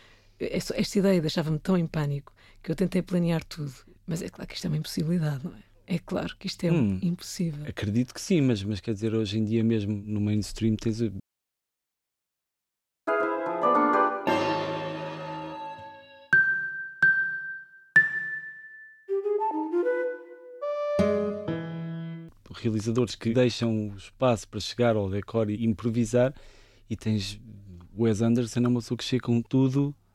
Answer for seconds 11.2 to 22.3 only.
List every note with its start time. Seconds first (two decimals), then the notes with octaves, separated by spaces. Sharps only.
13.07 E4 G#4 B4 F5
13.20 E4 C5
13.46 F3
13.61 B3 D5 B5
13.74 A#3 D4 F4 C#6
13.93 G4 B4 D5 C6
14.27 G#1 D#2 F#3 C4 E4 C5 C#5 A5
16.33 G6
17.03 G6
17.96 A6
19.09 G4
19.23 G#4
19.40 A5
19.53 D#4
19.71 F4
19.84 B4
20.63 D5
20.99 G#3
21.48 E3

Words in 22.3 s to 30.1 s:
realizadores que deixam o espaço para chegar ao decor e improvisar e tens Wes Anderson é uma pessoa que chega com tudo